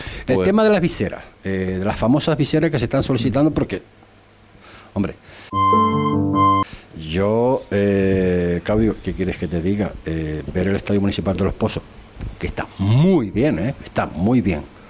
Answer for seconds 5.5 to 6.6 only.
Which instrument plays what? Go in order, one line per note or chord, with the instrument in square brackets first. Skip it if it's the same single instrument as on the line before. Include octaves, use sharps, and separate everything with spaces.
[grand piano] G2 [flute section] C6
[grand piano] A3
D3
G2
[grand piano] G2 [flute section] C6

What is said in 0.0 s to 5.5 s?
el pues tema de las viseras, eh, de las famosas viseras que se están solicitando, porque, hombre...